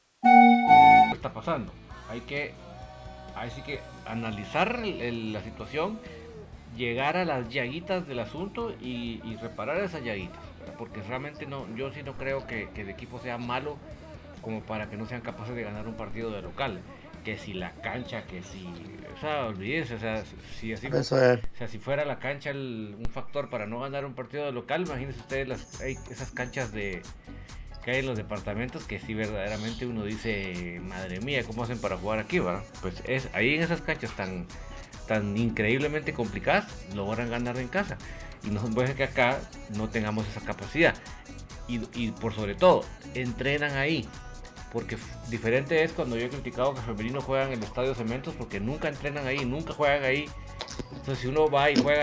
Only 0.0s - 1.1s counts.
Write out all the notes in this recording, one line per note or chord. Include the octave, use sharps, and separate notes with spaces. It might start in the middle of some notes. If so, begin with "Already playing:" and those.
A#3 F#5 G5
A1 F#5 A5